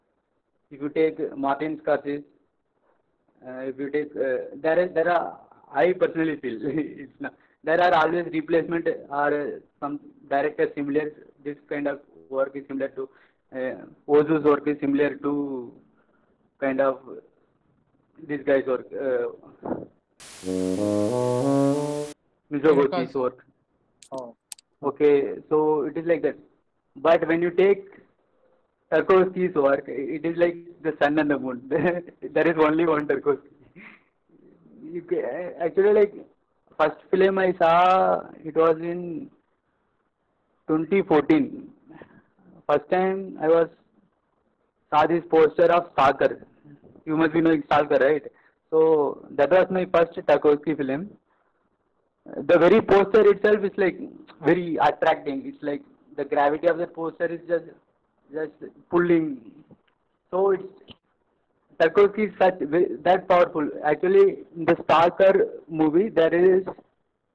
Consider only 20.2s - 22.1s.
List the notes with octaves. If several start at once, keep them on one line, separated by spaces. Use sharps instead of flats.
F#2
G#2
B2
C#3
D3